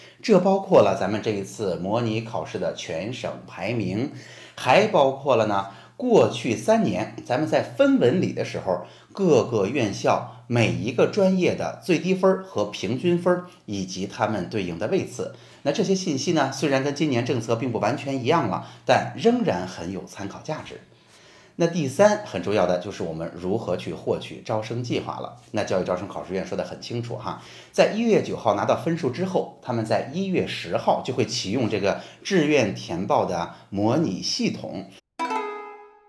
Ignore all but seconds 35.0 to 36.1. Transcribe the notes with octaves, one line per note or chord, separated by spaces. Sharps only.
E4
F#5
A4
G#4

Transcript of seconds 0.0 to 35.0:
这包括了咱们这一次模拟考试的全省排名，还包括了呢。过去三年，咱们在分文理的时候，各个院校每一个专业的最低分和平均分，以及它们对应的位次。那这些信息呢，虽然跟今年政策并不完全一样了，但仍然很有参考价值。那第三很重要的就是我们如何去获取招生计划了。那教育招生考试院说的很清楚哈，在一月九号拿到分数之后，他们在一月十号就会启用这个志愿填报的模拟系统。